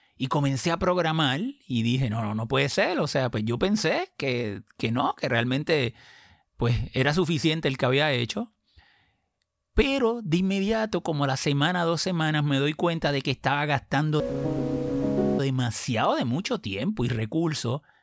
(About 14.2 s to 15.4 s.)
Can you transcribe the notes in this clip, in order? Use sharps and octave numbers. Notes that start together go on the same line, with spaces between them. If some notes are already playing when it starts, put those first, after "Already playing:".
Already playing: B3 C#5
C#3 C#4
D#3 D#4
B3
B3
C#3 C#4
G#3 D#4
G#3 F#4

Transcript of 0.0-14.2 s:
Y comencé a programar y dije, no, no, no puede ser. O sea, pues yo pensé que, que no, que realmente pues era suficiente el que había hecho. Pero de inmediato, como la semana, dos semanas, me doy cuenta de que estaba gastando